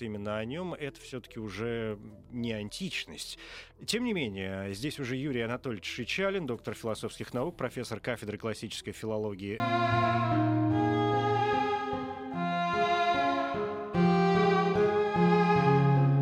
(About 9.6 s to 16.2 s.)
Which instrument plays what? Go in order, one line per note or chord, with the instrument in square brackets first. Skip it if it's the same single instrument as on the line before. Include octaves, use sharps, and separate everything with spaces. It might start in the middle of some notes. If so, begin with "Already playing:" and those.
Already playing: [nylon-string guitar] A#2 C4 [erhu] F4
[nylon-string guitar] A#2
D#4
[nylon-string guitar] A#2 [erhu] G#4
[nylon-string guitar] C4
C4
C4
[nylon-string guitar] F3 [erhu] F4
[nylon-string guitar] G#3
C#4
G#3
[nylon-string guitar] F3 [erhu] G4
[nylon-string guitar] G#3
[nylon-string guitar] G#3 [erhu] G#4
[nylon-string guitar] F3
C#3
C4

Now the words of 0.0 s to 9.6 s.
именно о нем, это все-таки уже не античность. Тем не менее, здесь уже Юрий Анатольевич Шичалин, доктор философских наук, профессор кафедры классической филологии